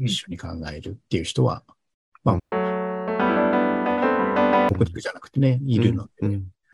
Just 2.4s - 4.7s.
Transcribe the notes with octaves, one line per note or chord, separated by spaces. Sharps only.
F#3 A3
A3
G3 B3
E4
B3 D4
B3 D4
B3 D4
B3
A3 C4
G3 B3
B3 D4
G3 B3